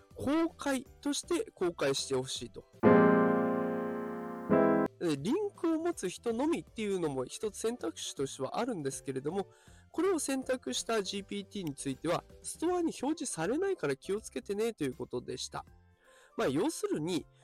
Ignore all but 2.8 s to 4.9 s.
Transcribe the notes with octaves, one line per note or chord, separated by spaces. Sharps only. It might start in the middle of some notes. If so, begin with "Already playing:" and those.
A#2 F3 G#3 C4 G4
E3 G#3 C4 E4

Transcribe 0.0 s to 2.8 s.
公開として公開してほしいと。